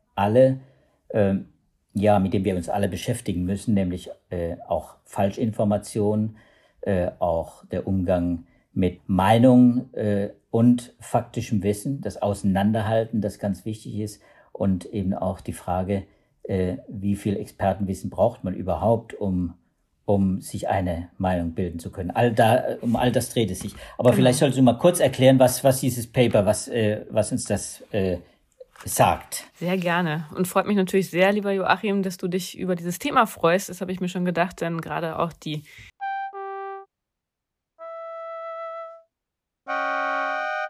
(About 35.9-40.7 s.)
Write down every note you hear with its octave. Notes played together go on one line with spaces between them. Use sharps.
G5
G4
E5
C#4 D#5 F#5 G5